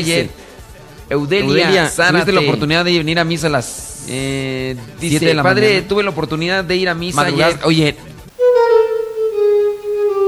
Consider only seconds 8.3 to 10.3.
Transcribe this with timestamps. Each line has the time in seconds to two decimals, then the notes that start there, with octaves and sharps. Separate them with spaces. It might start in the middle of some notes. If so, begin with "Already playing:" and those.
8.39 B4
8.54 A#4
8.69 A4
9.15 A4
9.31 G#4
9.76 G#4
9.92 G#4
10.08 G4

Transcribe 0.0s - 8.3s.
ayer. Eudelia, Eudelia, Zárate. ¿tuviste la oportunidad de venir a misa a las Eh, dice, de la padre, mañana. tuve la oportunidad de ir a misa Madrugar- ayer. Oye,